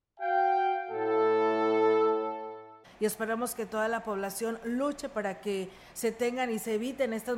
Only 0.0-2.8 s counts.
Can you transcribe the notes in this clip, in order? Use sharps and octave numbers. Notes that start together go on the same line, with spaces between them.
F#4 F5 G5
A2 A4